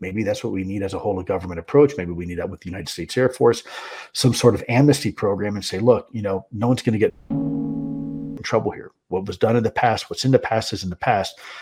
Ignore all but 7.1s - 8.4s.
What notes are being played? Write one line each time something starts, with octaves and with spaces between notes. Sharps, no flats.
D3 D#3 A3 A#3 C#4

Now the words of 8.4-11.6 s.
in trouble here. What was done in the past, what's in the past is in the past.